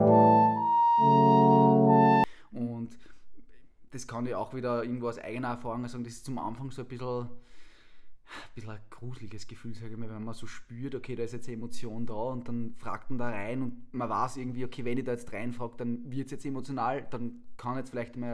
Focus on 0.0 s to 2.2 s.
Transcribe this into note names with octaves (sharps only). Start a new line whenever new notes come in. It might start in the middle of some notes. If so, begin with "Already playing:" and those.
Already playing: A2 E3 G3
A5
A#5
C#3 F#3 A3
A5